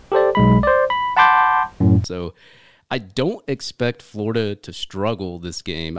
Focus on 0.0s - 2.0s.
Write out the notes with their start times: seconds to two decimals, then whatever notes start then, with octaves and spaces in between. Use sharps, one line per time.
0.12 G4 A4 C5 D5
0.35 B1 G#3 B5
0.63 C5 D5
0.90 B5
1.17 F#5 A5 B5 C6 D6 G6
1.80 F#2 A2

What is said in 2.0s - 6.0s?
So I don't expect Florida to struggle this game.